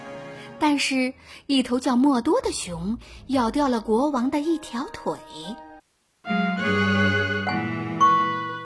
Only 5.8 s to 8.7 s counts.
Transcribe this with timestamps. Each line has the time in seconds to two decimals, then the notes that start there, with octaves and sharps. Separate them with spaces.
6.26 F#3 G#3 F5
6.59 G2 G#4 C#5 F#6
7.47 A#2 E3 G#3 F#5 G#5
8.01 B4 C#6